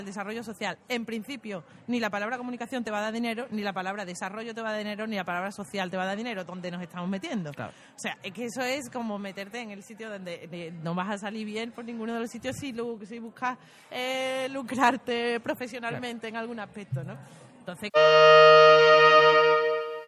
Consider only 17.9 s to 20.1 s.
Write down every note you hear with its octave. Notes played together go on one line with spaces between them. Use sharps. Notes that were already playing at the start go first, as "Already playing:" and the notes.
A#4 D#5